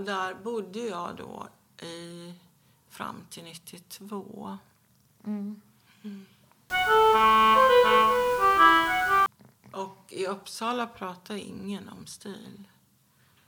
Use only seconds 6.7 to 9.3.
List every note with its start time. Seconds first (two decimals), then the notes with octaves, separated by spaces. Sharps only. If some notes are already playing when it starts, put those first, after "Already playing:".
6.72 F#5
6.88 A4
7.14 A3
7.56 C5
7.69 B4
7.84 A3
8.09 B4
8.40 G4
8.58 E4
8.88 F#5
9.08 G4